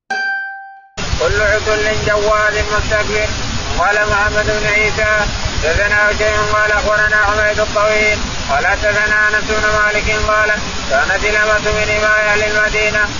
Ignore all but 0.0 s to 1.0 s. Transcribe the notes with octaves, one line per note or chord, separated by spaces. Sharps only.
G5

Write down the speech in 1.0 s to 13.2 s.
كل عتل جواد مستكبر. قال محمد بن عيسى حدثنا شيء؟ قال أخبرنا حميد الطويل. قال حدثنا أنس بن مالك. قال كانت الامة من إماء أهل المدينة